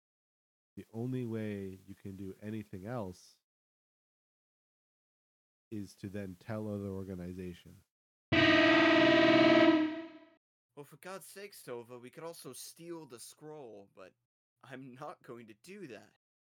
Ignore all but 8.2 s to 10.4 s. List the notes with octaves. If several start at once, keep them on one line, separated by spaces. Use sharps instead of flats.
D#4 E4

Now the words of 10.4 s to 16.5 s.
Well, for God's sake, Sova, we could also steal the scroll, but I'm not going to do that.